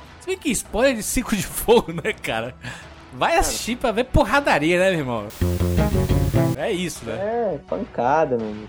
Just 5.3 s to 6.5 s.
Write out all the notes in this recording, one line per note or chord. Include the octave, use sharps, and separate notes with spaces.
F2
F2
C2 D#3 E3 G#3
D1 F#2 C#3
G#1 F2 C#3
A2 C3 E3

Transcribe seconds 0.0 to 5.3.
Se bem que spoiler de Círculo de Fogo, né, cara? Vai assistir pra ver porradaria, né, meu irmão?